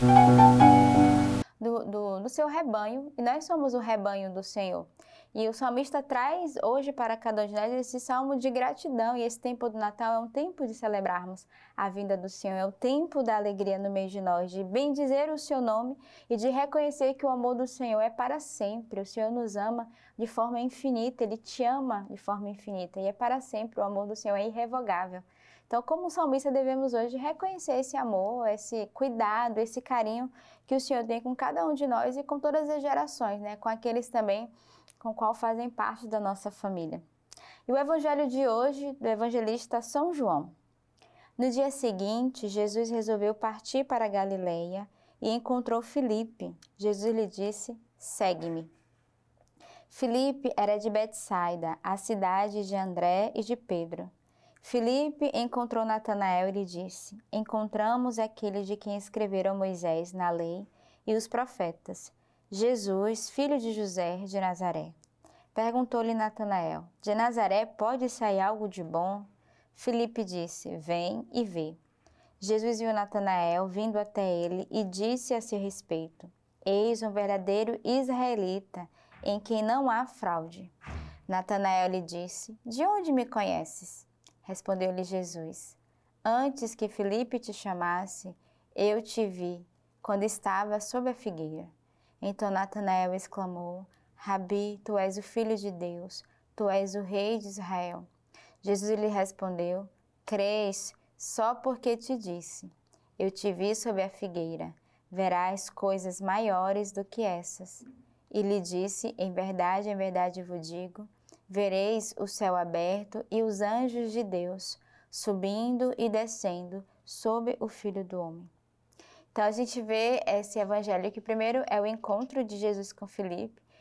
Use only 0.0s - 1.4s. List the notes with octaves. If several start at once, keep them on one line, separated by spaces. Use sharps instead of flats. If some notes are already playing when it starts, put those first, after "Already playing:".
Already playing: B2
G5
F#5 G#5
B2
G5 A5
G2 F#5 G#5
G2